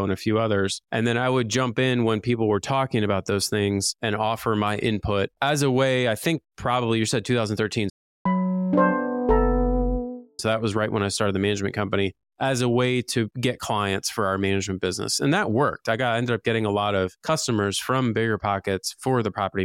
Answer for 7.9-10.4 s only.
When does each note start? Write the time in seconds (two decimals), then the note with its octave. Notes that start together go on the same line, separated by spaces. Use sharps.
8.25 F#3 B5
8.73 B3 D4 C5
9.29 F#1 A4 A#5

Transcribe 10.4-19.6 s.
So that was right when I started the management company as a way to get clients for our management business. And that worked. I got ended up getting a lot of customers from Bigger Pockets for the property